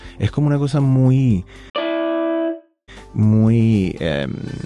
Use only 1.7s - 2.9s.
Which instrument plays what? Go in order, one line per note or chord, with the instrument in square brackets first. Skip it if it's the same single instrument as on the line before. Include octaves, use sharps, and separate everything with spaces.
[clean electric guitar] E4 D5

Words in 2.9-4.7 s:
muy, em,